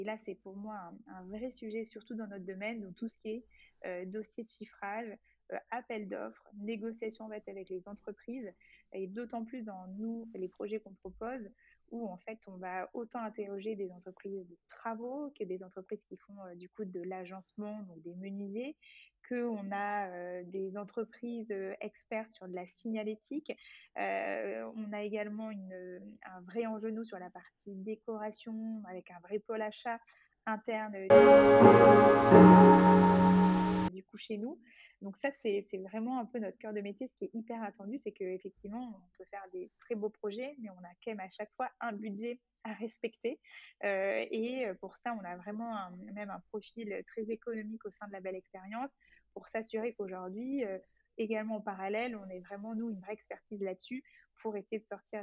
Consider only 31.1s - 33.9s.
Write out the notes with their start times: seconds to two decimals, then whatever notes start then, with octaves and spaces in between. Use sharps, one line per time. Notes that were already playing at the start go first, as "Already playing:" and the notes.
Already playing: A#2 G#3 C#4 G#4
31.60 A#2 G#3 C#4 G#4
32.31 F#2 F#3 D#4 G#4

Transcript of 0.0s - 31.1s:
là c'est pour moi un, vrai sujet, surtout dans notre domaine, donc tout ce qui est dossier de chiffrage, appel d'offres, négociation avec les entreprises, et d'autant plus dans nous, les projets qu'on propose, où en fait on va autant interroger des entreprises de travaux que des entreprises qui font du coup de l'agencement, donc des menuisiers, qu'on a des entreprises expertes sur de la signalétique. on a également un vrai enjeu sur la partie décoration avec un vrai pôle achat interne